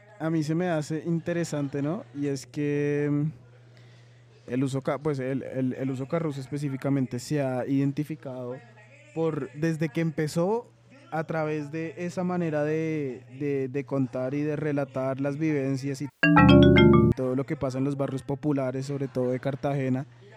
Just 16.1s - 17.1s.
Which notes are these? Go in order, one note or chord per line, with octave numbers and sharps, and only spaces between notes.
E3 D4
E2 C3 G3 C#4
C#4 F4 D5
F#4
D#3 A3 F4
A#2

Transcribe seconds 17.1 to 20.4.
todo lo que pasa en los barrios populares, sobre todo de Cartagena,